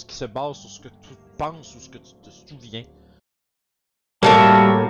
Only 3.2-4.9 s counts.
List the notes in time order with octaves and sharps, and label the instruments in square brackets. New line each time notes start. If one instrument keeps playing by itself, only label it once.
[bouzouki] A2 C#3 A#3 [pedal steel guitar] G3 F#4 E5 [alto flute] A5